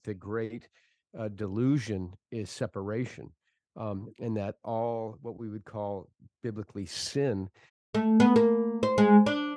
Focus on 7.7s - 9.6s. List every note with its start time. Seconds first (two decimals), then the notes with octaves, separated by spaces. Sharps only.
7.95 A3
8.20 B3
8.36 A#3
8.83 C5
8.98 G#3
9.26 D4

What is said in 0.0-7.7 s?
the great uh, delusion is separation, um, and that all what we would call biblically sin